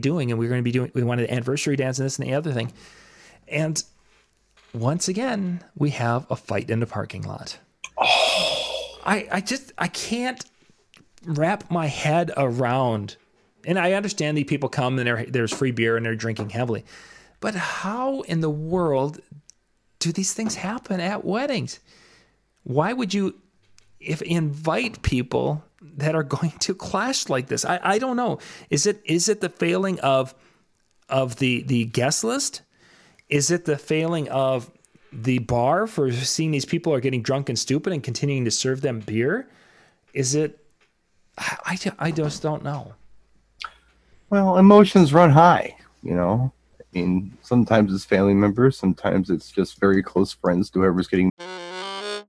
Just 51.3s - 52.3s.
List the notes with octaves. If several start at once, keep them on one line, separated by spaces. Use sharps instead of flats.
F3
F#3
F3
F#3
G3
G#3